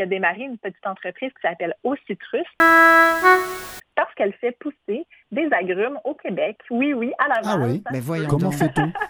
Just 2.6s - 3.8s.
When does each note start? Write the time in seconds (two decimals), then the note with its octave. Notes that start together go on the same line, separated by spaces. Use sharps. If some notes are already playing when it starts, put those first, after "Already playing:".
Already playing: E4
3.24 F#4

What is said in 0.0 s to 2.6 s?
a démarré une petite entreprise qui s'appelle Au Citrus